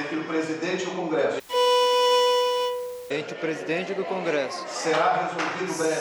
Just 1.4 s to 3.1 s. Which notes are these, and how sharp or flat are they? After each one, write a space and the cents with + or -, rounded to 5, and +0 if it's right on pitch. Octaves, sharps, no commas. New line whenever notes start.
B4 +0